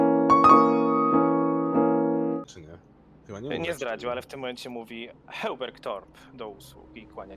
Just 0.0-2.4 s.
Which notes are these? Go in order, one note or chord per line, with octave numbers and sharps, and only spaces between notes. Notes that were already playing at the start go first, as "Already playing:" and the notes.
Already playing: E3 A#3 C#4
C#6
D#6
E3 A#3 C#4 C#6
E3 A#3 C#4
E3 A#3 C#4